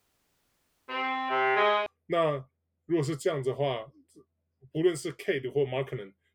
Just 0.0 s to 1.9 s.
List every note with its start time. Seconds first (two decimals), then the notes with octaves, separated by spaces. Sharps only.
0.89 C4
1.30 C3
1.55 G#3